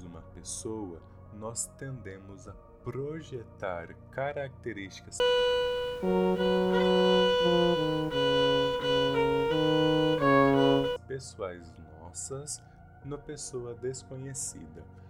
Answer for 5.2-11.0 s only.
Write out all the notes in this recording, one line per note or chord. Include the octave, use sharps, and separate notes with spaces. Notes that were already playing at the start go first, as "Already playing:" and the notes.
Already playing: B4
F#3 A#4
F#3 B4
B4
F3
D#3
C#3 B4
C#3 B4
A#4
D#3 B4
C#3 C#5
B4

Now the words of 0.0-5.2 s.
uma pessoa, nós tendemos a projetar características